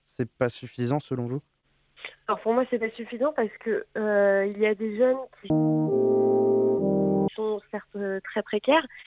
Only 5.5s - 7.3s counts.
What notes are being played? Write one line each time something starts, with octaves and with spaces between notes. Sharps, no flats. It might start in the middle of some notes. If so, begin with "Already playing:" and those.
Already playing: D#3 A#3 D#4
A#2 A3 C4 D#4 G4
F2 D#3 G3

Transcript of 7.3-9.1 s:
sont certes euh, très précaires,